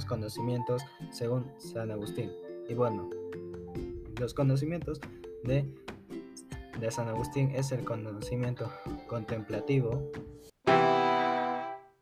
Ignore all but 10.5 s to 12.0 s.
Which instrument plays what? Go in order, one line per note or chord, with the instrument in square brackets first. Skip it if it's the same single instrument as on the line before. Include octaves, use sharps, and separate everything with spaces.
[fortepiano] C3 E3 [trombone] B3 [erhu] E4 [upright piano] G4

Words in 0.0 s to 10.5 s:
conocimientos según San Agustín. Y bueno, los conocimientos de, de San Agustín es el conocimiento contemplativo,